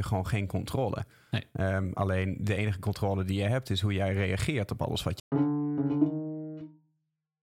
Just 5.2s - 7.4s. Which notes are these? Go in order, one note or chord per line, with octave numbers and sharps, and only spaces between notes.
C#3
D3
C#3
D3
D#3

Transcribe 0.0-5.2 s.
gewoon geen controle. Nee. Ehm, alleen de enige controle die je hebt, is hoe jij reageert op alles wat